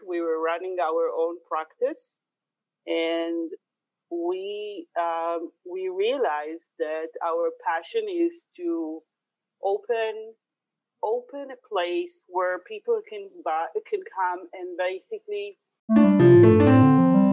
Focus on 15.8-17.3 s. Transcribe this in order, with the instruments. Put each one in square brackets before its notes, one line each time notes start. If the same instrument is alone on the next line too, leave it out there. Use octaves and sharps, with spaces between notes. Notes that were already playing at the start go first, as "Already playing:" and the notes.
[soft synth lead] A3
[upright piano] D4
[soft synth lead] G3
[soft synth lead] C3 [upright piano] F3
[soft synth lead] A2
[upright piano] A3
[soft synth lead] G2
[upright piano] D4
[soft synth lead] A2 [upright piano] C4
[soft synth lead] D3
F3
G3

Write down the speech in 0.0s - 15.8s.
We were running our own practice, and we um, we realized that our passion is to open open a place where people can buy, can come and basically